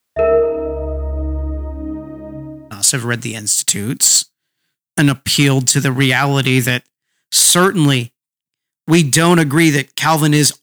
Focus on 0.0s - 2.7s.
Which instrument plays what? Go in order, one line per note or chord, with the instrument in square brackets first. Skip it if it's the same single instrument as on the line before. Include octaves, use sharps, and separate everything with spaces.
[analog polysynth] C#2 D#4 D#5 [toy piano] A#4 E5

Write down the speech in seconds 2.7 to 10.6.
us have read the Institutes and appealed to the reality that certainly we don't agree that Calvin is